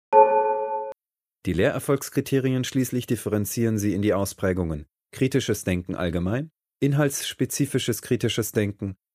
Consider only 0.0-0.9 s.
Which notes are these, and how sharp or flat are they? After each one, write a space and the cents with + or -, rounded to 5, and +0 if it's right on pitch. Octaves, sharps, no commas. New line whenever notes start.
G#4 +45 C#5 -35 A5 +0